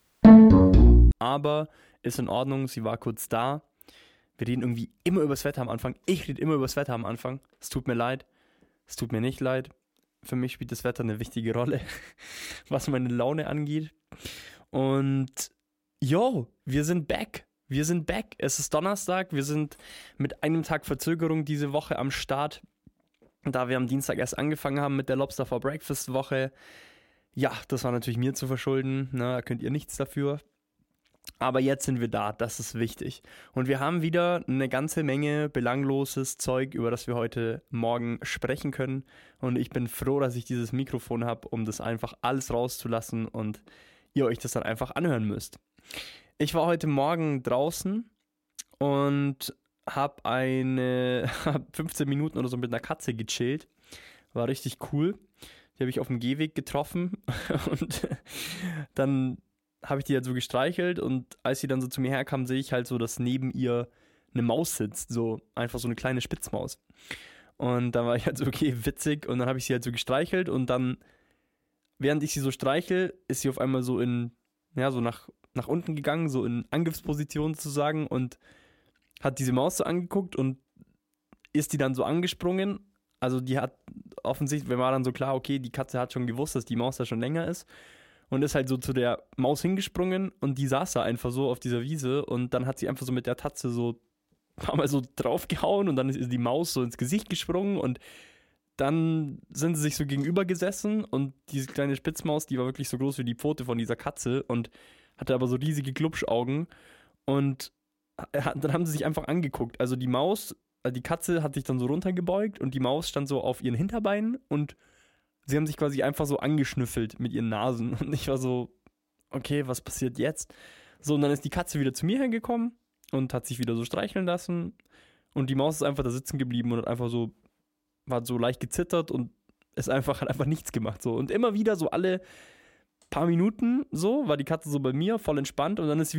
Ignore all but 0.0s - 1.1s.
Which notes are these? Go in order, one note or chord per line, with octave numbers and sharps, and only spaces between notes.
A3
F#2
A#1